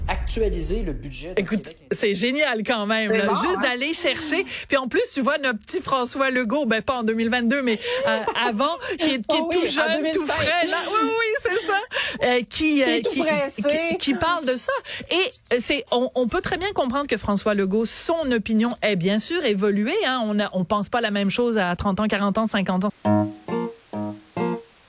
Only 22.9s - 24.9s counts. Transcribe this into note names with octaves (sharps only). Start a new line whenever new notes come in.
G#2
F3 A#3
G#2
F3 A#3